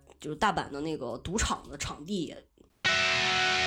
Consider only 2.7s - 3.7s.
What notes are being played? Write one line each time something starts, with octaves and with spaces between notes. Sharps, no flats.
F#4 E5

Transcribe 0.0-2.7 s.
就是大阪的那个赌场的场地也